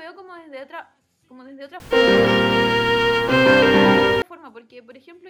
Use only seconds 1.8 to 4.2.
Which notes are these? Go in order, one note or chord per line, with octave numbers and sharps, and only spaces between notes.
C4 A#4
A#3
G3
A#2 A#3
A#4
C3 C4 C5
G2 G3
A#4
G2 G3
G2 G3
G3